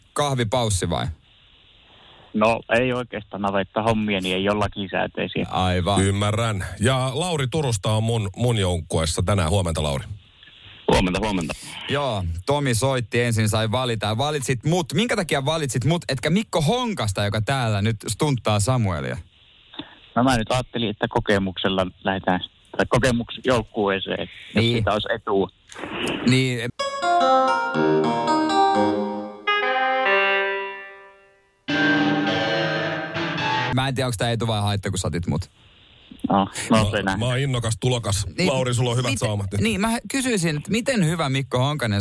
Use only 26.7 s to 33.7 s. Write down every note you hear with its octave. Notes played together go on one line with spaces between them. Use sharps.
C#5
F4
C4
A#4
D#2
A#2
D#4
G4
G#2
G#4
C4
G3
D#3 G#3 D4
C#5 E5
D#3 E3
B1 D3 E3
B2 E3 G#4 A5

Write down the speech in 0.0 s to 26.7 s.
Kahvipaussi vai? No ei oikeastaan navetta hommia, niin ei olla lakisääteisiä. Aivan. Ymmärrän. Ja Lauri Turusta on mun, mun joukkueessa tänään. Huomenta, Lauri. Huomenta, huomenta. Joo, Tomi soitti ensin, sai valita ja valitsit mut. Minkä takia valitsit mut, etkä Mikko Honkasta, joka täällä nyt stunttaa Samuelia? No mä nyt ajattelin, että kokemuksella lähdetään, tai kokemusjoukkueeseen, niin. jos Niin. siitä olisi etua. Niin,